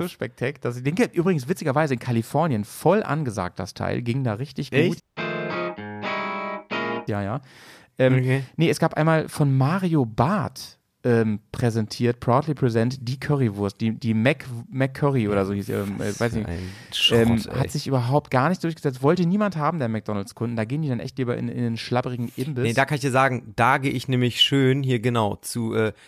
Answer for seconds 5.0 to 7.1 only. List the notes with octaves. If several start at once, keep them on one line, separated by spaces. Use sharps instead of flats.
D#3 F3 G#3 A3 C5
F3 F#3 G#3 C#4 D#4
G#2
G3 G#3 B3 D#4 E4 F#4
A#2 G#3 C#4 E4 A#4 D#5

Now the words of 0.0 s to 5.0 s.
nicht so spektakulär. Das, den gibt übrigens witzigerweise in Kalifornien voll angesagt, das Teil. Ging da richtig gut, Echt?